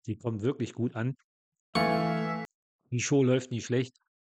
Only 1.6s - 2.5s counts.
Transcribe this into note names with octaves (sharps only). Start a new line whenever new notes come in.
E3 A3 E5 F5 G#5 C#6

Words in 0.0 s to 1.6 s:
Die kommen wirklich gut an.